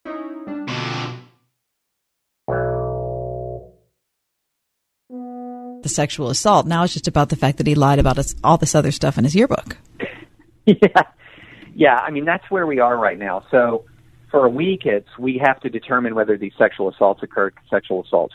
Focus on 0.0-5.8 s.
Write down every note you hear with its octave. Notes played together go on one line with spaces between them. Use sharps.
C#4 D#4 E4
G3 D4
F2 B2 D3
B1 E3
B3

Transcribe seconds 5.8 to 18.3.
the sexual assault. Now it's just about the fact that he lied about us, all this other stuff in his yearbook. yeah, yeah. I mean, that's where we are right now. So for a week, it's we have to determine whether these sexual assaults occurred. Sexual assaults